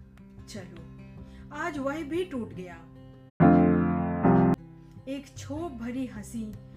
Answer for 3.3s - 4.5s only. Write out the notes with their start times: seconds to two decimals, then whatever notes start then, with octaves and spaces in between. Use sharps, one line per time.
3.40 F2 D3 A3 C4 F4
4.23 C2 C3 F3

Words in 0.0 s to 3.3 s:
चलो, आज वह भी टूट गया।